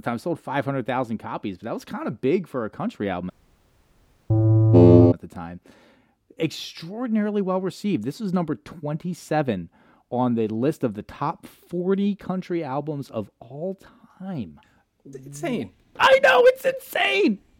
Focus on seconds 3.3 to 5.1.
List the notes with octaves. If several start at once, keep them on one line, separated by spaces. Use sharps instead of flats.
A2
F2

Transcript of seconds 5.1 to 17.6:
at the time. Extraordinarily well received. This was number twenty-seven on the list of the top forty country albums of all time. Insane. I know it's insane.